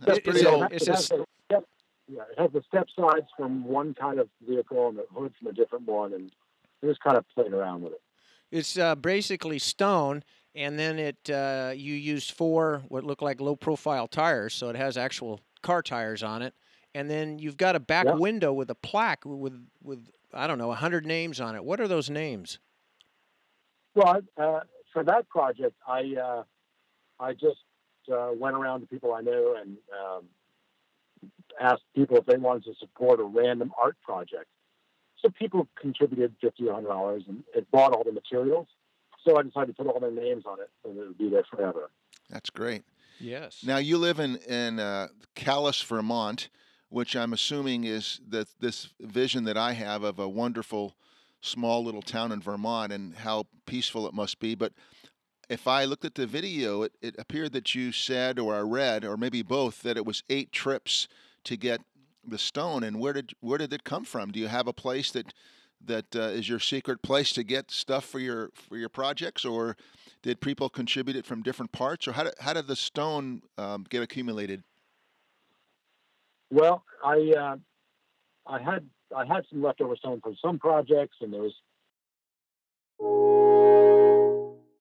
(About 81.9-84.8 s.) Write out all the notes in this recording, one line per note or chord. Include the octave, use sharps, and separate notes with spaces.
B2 D#4 G#4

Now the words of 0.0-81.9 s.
That's it- pretty it's a- old. It a has the step, yeah, it has the step sides from one kind of vehicle and the hood from a different one, and I just kind of played around with it. It's uh, basically stone, and then it uh, you used four what look like low profile tires, so it has actual car tires on it, and then you've got a back Yeah. window with a plaque with with I don't know hundred names on it. What are those names? Well, uh, for that project, I uh, I just uh, went around to people I knew and um, asked people if they wanted to support a random art project. So people contributed fifty or hundred dollars, and it bought all the materials. So I decided to put all their names on it, so that it would be there forever. That's great. Yes. Now you live in in uh, Calais, Vermont, which I'm assuming is that this vision that I have of a wonderful small little town in Vermont and how peaceful it must be. But if I looked at the video, it, it appeared that you said, or I read, or maybe both, that it was eight trips to get the stone. And where did where did it come from? Do you have a place that that uh, is your secret place to get stuff for your for your projects, or did people contribute it from different parts, or how did how did the stone um, get accumulated? Well, I uh, I had I had some leftover stone from some projects, and there was